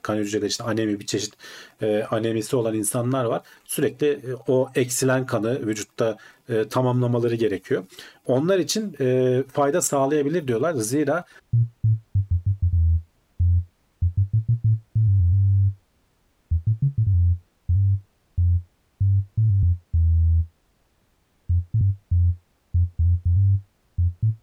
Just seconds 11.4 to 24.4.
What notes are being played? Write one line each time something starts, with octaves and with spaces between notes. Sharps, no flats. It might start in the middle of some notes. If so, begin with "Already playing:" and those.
A#2
A2
G2
F2
G2
F2
F2
E2
F2
F2
G2
A2
A#2
A2
A2
G2
F2
G2
E2
A2
C#3
A2
G2
F2
F2
G2
F2
G2
A2
G2
F2
E2
F2
A2
G2
F2
F2
E2
F2
F2
G2
F2
A2